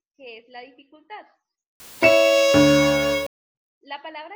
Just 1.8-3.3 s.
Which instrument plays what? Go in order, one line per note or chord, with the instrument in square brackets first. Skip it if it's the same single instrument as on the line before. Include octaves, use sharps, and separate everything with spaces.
[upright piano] E4 C#7 E7 [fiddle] C#5
[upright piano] D2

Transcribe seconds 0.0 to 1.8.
qué es la dificultad.